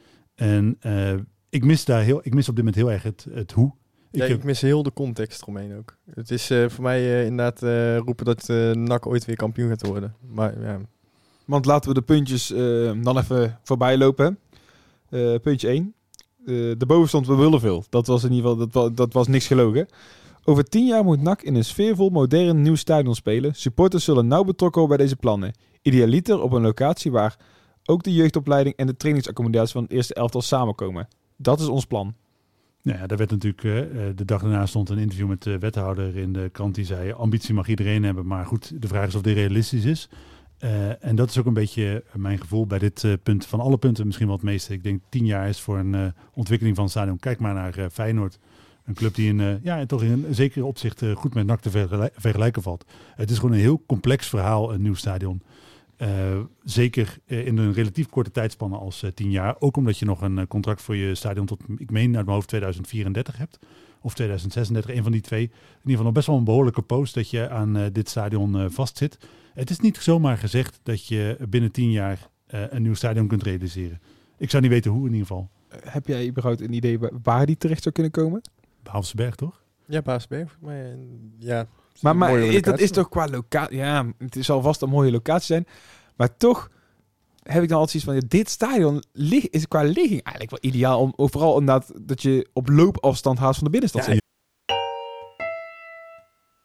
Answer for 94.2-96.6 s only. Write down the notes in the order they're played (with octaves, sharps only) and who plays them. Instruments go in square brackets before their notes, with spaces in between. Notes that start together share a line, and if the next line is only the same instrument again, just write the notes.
[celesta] A#4 C#5 A#5 [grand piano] G5 F7
[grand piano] E5 [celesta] C7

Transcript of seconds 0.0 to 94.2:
En eh, ik mis daar heel, ik mis op dit moment heel erg het, het hoe. Ik Ja, heb- ik mis heel de context eromheen ook. Het is eh, voor mij inderdaad eh, roepen dat eh NAC ooit weer kampioen gaat worden. Maar ja, Want laten we de puntjes eh, dan even voorbij lopen. Eh, puntje 1. de boven stond we willen veel. Dat was in ieder geval, dat, dat was niks gelogen. Over tien jaar moet NAC in een sfeervol, modern, nieuw stadion spelen. Supporters zullen nauw betrokken worden bij deze plannen. Idealiter op een locatie waar ook de jeugdopleiding en de trainingsaccommodatie van het eerste elftal samenkomen. Dat is ons plan. Nou ja, daar werd natuurlijk, eh, eh, de dag daarna stond een interview met de wethouder in de krant die zei, ambitie mag iedereen hebben, maar goed, de vraag is of dit realistisch is. Eh, en dat is ook een beetje mijn gevoel bij dit eh, punt, van alle punten misschien wel het meeste. Ik denk tien jaar is voor een eh, ontwikkeling van het stadion. Kijk maar naar Feyenoord, een club die in, ja, toch in een zekere opzicht goed met NAC te vergelijk- vergelijken valt. Het is gewoon een heel complex verhaal, een nieuw stadion. Zeker in een relatief korte tijdspanne als tien jaar. Ook omdat je nog een contract voor je stadion tot, ik meen uit mijn hoofd, 2034 hebt. Of 2036, een van die twee. In ieder geval nog best wel een behoorlijke post dat je aan eh, dit stadion eh, vastzit. Het is niet zomaar gezegd dat je binnen tien jaar eh, een nieuw stadion kunt realiseren. Ik zou niet weten hoe in ieder geval. heb jij überhaupt een idee wa- waar die terecht zou kunnen komen? Behalve toch? Ja, mij, eh, ja. Maar, maar is, dat is toch qua locatie... Ja, het zal vast een mooie locatie zijn. Maar toch heb ik dan altijd zoiets van... ja, dit stadion lig, is qua ligging eigenlijk wel ideaal. Om, overal inderdaad dat je op loopafstand haast van de binnenstad Ja, zit.